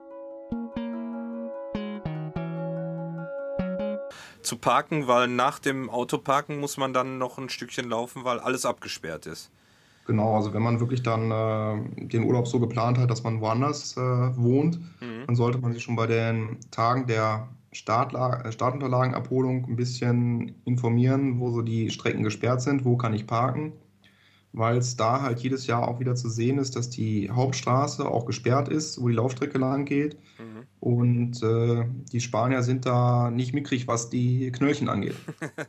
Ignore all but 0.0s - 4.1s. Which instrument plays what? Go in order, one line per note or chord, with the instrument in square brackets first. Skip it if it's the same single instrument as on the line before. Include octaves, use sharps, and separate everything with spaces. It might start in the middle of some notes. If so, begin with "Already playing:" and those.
Already playing: [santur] C#4 E4
B4
E4
[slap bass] A#3 [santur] C#4
[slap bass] A#3 [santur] B4
[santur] E4
C#4
B4
B4
[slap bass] G#3 [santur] F#4
[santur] F#4
[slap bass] D#3
[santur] F#4
[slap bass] E3 [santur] C#4
[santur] C#4
F#4
C#4
C#4
C#4
[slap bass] F#3 [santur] C#4
[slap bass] G#3 [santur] C#4